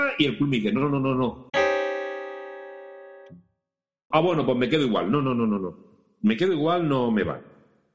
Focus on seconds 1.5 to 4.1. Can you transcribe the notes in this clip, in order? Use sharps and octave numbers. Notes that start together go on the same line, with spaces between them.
C#4 D#4 G4 C5